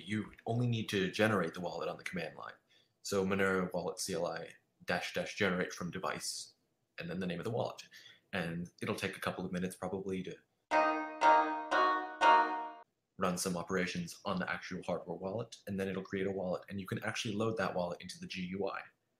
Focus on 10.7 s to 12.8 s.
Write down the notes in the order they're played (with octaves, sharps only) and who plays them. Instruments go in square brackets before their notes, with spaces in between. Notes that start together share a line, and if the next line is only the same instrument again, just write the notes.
[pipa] D#3 A#3 D#4
D#3 A#3 D#4
A#3 D#4 F#4
A#3 D#4 F#4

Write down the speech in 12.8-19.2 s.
run some operations on the actual hardware wallet, and then it'll create a wallet, and you can actually load that wallet into the GUI.